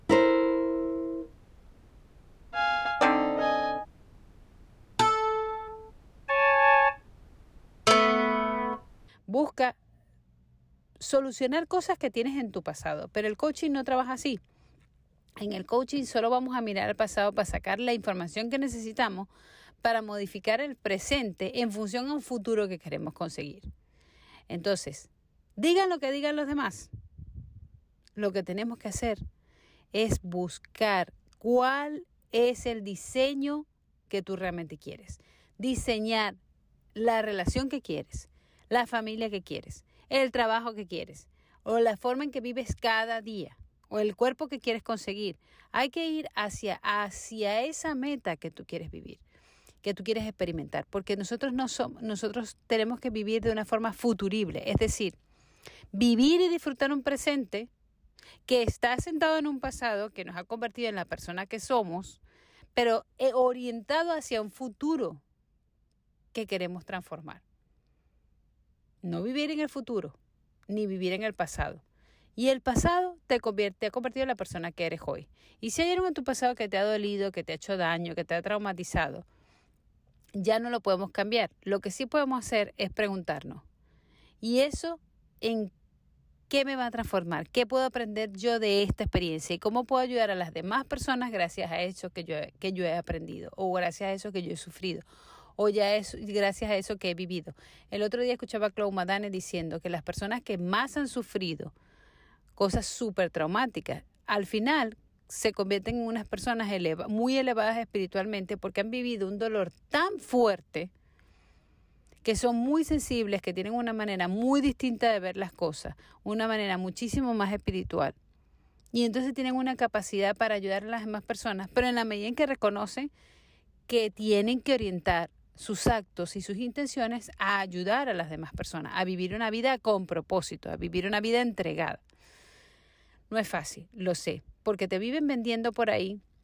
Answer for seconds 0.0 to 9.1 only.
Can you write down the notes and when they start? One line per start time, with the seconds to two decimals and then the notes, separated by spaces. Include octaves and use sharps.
0.09 E4 A#4 C5
2.54 F5 G#5
3.01 D3 C4 D#4 D5
3.37 D#5 G#5
4.99 A4
6.28 C#5 G#5 A5
7.87 A3 B3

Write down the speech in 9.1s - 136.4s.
busca solucionar cosas que tienes en tu pasado, pero el coaching no trabaja así. En el coaching solo vamos a mirar al pasado para sacar la información que necesitamos para modificar el presente en función a un futuro que queremos conseguir. Entonces, digan lo que digan los demás. Lo que tenemos que hacer es buscar cuál es el diseño que tú realmente quieres. Diseñar la relación que quieres, la familia que quieres, el trabajo que quieres, o la forma en que vives cada día, o el cuerpo que quieres conseguir. Hay que ir hacia, hacia esa meta que tú quieres vivir que tú quieres experimentar, porque nosotros no somos, nosotros tenemos que vivir de una forma futurible, es decir, vivir y disfrutar un presente que está sentado en un pasado que nos ha convertido en la persona que somos, pero orientado hacia un futuro que queremos transformar. No vivir en el futuro, ni vivir en el pasado. Y el pasado te, convierte, ha convertido en la persona que eres hoy. Y si hay algo en tu pasado que te ha dolido, que te ha hecho daño, que te ha traumatizado, ya no lo podemos cambiar. Lo que sí podemos hacer es preguntarnos, ¿y eso en ¿Qué me va a transformar? ¿Qué puedo aprender yo de esta experiencia? ¿Y cómo puedo ayudar a las demás personas gracias a eso que yo, que yo he aprendido? O gracias a eso que yo he sufrido? O ya es gracias a eso que he vivido. El otro día escuchaba a Claude Madane diciendo que las personas que más han sufrido cosas súper traumáticas, al final se convierten en unas personas muy elevadas espiritualmente porque han vivido un dolor tan fuerte que son muy sensibles, que tienen una manera muy distinta de ver las cosas, una manera muchísimo más espiritual. Y entonces tienen una capacidad para ayudar a las demás personas, pero en la medida en que reconocen que tienen que orientar sus actos y sus intenciones a ayudar a las demás personas, a vivir una vida con propósito, a vivir una vida entregada. No es fácil, lo sé, porque te viven vendiendo por ahí